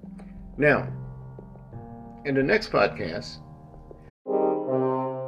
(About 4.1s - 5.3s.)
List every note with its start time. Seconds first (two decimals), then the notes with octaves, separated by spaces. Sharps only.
4.26 D#3 G3 C4 G#4
4.67 C3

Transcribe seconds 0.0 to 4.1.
Now, in the next podcast,